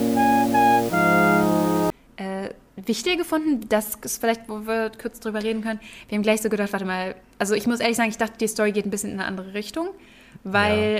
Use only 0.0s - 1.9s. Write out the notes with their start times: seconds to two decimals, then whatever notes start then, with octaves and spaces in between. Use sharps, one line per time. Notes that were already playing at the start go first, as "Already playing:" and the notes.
Already playing: A#2 A#3 C#4
0.17 G#5
0.53 G#5
0.90 G#2 F3 G#3 D#4 F5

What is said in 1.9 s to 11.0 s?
äh, Wichtel gefunden. Das ist vielleicht, wo wir kurz drüber reden können. Wir haben gleich so gedacht, warte mal. Also, ich muss ehrlich sagen, ich dachte, die Story geht ein bisschen in eine andere Richtung. Weil.